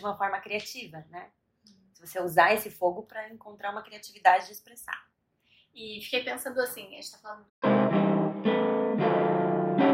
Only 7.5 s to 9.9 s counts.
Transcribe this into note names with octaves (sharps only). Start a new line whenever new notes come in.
C3 G#3 D#4 E4 A#4 C5
E3 G3 D#4
A3 B3
D#3 F#3 F4 A4
C#4 D#4 G4 C#5 F#5 A5